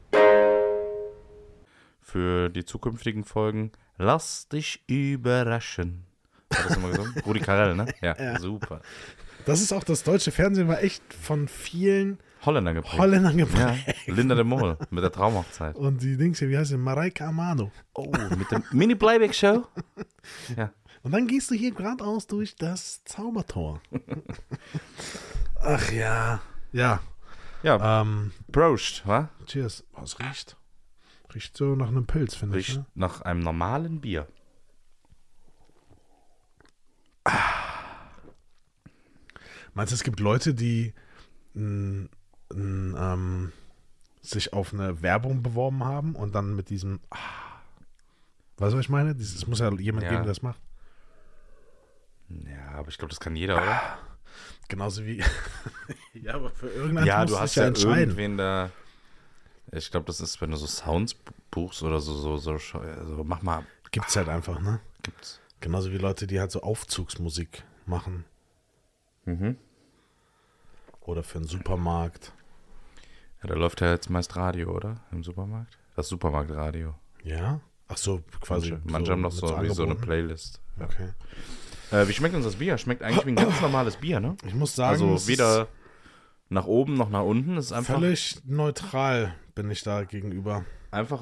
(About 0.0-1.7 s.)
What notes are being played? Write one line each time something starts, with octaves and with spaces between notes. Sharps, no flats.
G#4 C5 D#5 A#5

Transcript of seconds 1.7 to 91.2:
für die zukünftigen Folgen. Lass dich überraschen. Hat das immer gesungen? Rudi Carell, ne? Ja, super. Das ist auch das deutsche Fernsehen, war echt von vielen Holländer geprägt. Holländern Ja, geprägt. Linda de Mol mit der Traumhochzeit. Und die Dings hier, wie heißt sie? Mareike Amado. Oh, mit der Mini-Playback-Show. Ja. Und dann gehst du hier geradeaus durch das Zaubertor. Ach ja. Ja. Ja, Ähm, Prost, wa? cheers. Was riecht? Riecht so nach einem Pilz, finde ich. Riecht Ne? nach einem normalen Bier. Meinst du, es gibt Leute, die n, n, ähm, sich auf eine Werbung beworben haben und dann mit diesem. Ah, weißt du, was ich meine? Es muss ja jemand Ja. geben, der das macht. Ja, aber ich glaube, das kann jeder, oder? Genauso wie. ja, aber für irgendeinen ja, du hast ja irgendwen da. Ich glaube, das ist, wenn du so Sounds buchst oder so, so, so, so mach mal. Gibt's halt einfach, ne? Gibt's. Genauso wie Leute, die halt so Aufzugsmusik machen. Mhm. Oder für einen Supermarkt. Ja, da läuft ja jetzt meist Radio, oder? Im Supermarkt? Das Supermarktradio. Ja? Ach so, quasi. Manche, manche haben noch so, wie so eine. Playlist. Okay. Äh, wie schmeckt uns das Bier? Schmeckt eigentlich wie ein ganz normales Bier, ne? Ich muss sagen, Also weder nach oben noch nach unten. Ist einfach, völlig neutral bin ich da gegenüber. einfach